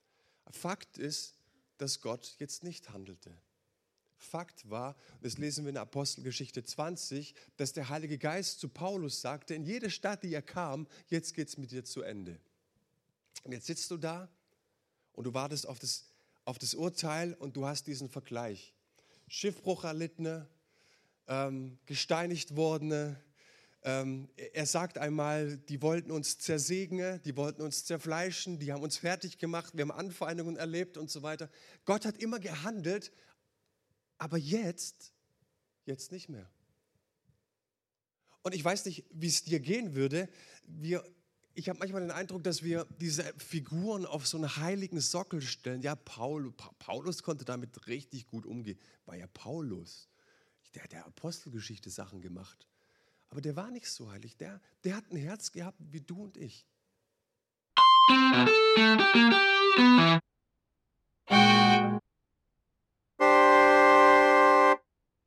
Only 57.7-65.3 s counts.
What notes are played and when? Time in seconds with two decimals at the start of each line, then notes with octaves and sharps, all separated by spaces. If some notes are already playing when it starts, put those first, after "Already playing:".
57.78 C6
58.09 C4
58.33 B2
58.47 A4
58.77 A3
59.00 G4
59.15 A#3
59.32 G4
59.78 B3
59.98 E3
61.30 A#2 G#3 F#4 G5
63.20 D4 G4 C5 C6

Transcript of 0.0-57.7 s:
Fakt ist, dass Gott jetzt nicht handelte. Fakt war, das lesen wir in Apostelgeschichte 20, dass der Heilige Geist zu Paulus sagte, in jede Stadt, die er kam, jetzt geht es mit dir zu Ende. Und jetzt sitzt du da und du wartest auf das, auf das Urteil und du hast diesen Vergleich. Schiffbruch erlittene, ähm, gesteinigt worden. Ähm, er sagt einmal, die wollten uns zersägen, die wollten uns zerfleischen, die haben uns fertig gemacht, wir haben Anfeindungen erlebt und so weiter. Gott hat immer gehandelt, aber jetzt, jetzt nicht mehr. Und ich weiß nicht, wie es dir gehen würde. Wir, ich habe manchmal den Eindruck, dass wir diese Figuren auf so einen heiligen Sockel stellen. Ja, Paul, Paulus konnte damit richtig gut umgehen. War ja Paulus. Der hat der Apostelgeschichte Sachen gemacht. Aber der war nicht so heilig. Der, der hat ein Herz gehabt wie du und ich.